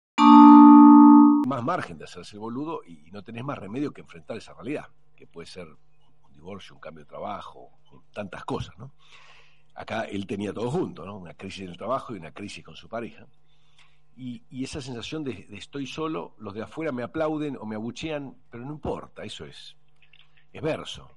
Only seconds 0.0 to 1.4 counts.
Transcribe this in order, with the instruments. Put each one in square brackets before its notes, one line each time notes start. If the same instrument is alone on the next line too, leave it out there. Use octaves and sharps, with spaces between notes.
[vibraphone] A#3 D4 A5 A#5 C#6 D#6